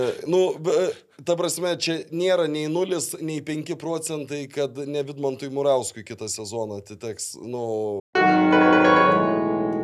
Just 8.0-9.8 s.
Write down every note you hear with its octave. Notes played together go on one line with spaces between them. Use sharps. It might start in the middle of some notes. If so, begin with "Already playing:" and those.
G#1 G#2 D#3 F#3 F#4
B4
C#5
B4
C#5
C#5
B1 A2 E3 G#3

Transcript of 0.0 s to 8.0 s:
nu, ta prasme, čia nėra nei 0, nei 5 procentai, kad ne Vidmantui Murauskui kitą sezoną atiteks, nu,